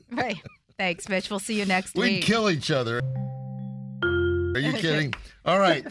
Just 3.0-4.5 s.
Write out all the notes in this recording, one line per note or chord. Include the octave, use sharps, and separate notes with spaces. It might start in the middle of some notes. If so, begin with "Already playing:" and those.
Already playing: C3
G3
G3
F2 F4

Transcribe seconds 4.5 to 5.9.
Are you kidding? All right.